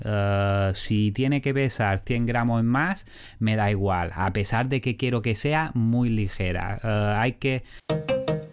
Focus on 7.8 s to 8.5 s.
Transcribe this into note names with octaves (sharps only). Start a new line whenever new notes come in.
D#3
C4
D#3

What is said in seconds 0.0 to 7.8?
Eh, si tiene que pesar 100 gramos más, me da igual, a pesar de que quiero que sea muy ligera. Eh, hay que,